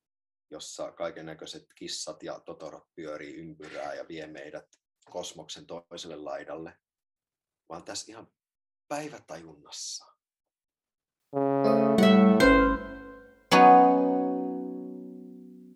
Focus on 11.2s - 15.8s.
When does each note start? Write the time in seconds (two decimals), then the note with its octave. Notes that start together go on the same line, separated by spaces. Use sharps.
11.35 C#3
11.64 A3 C5 C#5 D#6
11.98 A2 G3 E5 F#5
12.40 G1 C#4 B4 C5 F6
13.51 F#3 B3 C#4 D#4 F#4